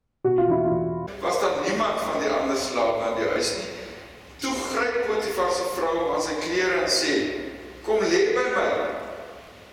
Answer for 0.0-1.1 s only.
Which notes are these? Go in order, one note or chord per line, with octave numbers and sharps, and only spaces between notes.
B2 F#4
F4
E2 E4
F4
E2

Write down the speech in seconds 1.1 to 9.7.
was daar niemand van die ander slawe in die huis nie. Toe gryp Potifar se vrou aan sy klere en sê: "Kom lê by my."